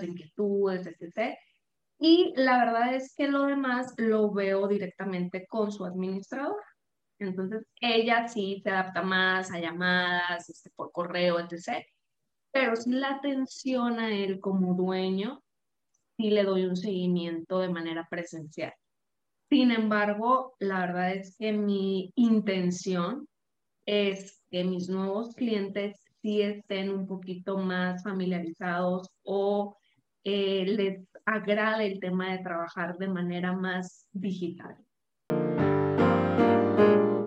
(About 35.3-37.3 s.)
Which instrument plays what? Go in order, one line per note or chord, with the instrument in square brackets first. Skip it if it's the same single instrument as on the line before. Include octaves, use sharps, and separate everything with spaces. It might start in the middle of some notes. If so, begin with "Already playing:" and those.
Already playing: [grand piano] D3 F3 A#3 D#4
G2 D3 G3
[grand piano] G2 F3 C4 F4 [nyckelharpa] A#3
[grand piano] G#2 G3 D4 F4 [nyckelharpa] A#3
[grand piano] A#2 G3 D4 F4 [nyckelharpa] G#3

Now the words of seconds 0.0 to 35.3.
de inquietudes, etc. Y la verdad es que lo demás lo veo directamente con su administrador. Entonces, ella sí se adapta más a llamadas, este, por correo, etc. Pero sí la atención a él como dueño, sí le doy un seguimiento de manera presencial. Sin embargo, la verdad es que mi intención es que mis nuevos clientes sí estén un poquito más familiarizados o eh, les agrade el tema de trabajar de manera más digital.